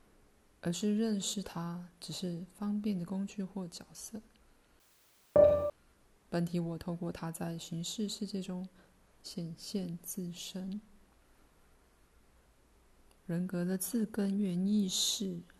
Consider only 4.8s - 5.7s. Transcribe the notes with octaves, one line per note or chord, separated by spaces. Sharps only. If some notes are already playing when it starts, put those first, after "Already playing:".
D5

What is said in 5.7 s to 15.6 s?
本体我透过它在形式世界中显现自身。人格的字根源意识